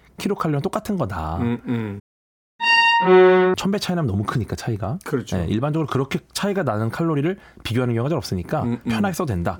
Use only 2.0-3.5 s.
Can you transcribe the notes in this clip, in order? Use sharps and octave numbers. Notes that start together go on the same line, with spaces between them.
A#5
F#3